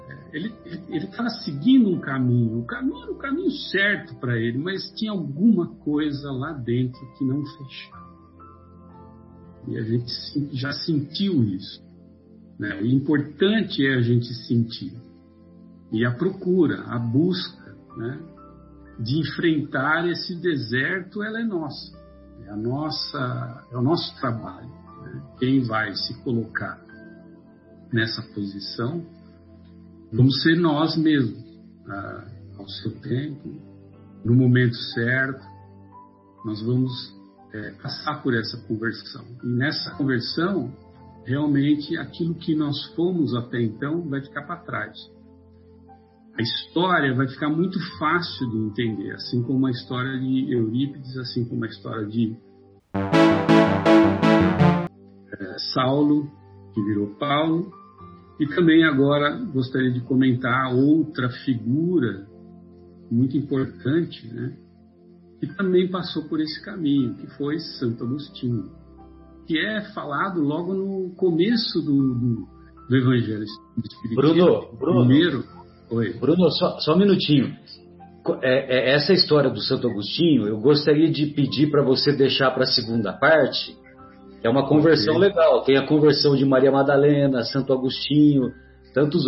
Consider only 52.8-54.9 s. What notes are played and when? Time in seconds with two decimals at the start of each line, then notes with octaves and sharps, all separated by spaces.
52.95 G2
53.12 E3 A3 C#4 E4
53.31 G2
53.49 E3 A3 C#4 E4
53.67 G2
53.85 E3 A3 C#4 E4
54.03 G2
54.22 E3 A3 C#4 E4
54.40 F#2
54.59 D3 F3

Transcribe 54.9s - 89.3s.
é, Saulo, que virou Paulo, e também agora gostaria de comentar outra figura muito importante, né, que também passou por esse caminho, que foi Santo Agostinho, que é falado logo no começo do, do, do Evangelho Espiritismo. Bruno, Bruno, primeiro, Oi. Bruno, só, só um minutinho é, é, essa história do Santo Agostinho, eu gostaria de pedir para você deixar para a segunda parte. É uma conversão okay. legal. Tem a conversão de Maria Madalena, Santo Agostinho, tantos